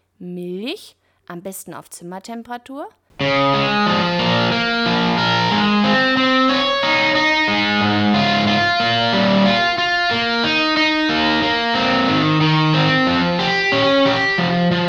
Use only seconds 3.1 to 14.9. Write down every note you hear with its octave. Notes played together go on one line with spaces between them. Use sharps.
C#3
G#3
F3
A#3
A#3
F3
A#4
G#3
C4
C4
C#5
D#4
D#4
G#3
G#2
F4
F4
A#3
G3
F4
F4
A#3
D#4
D#4
A#3
A#3
C4
D#3
D#3
C4
F3
G4
C#4
G4
F3
F3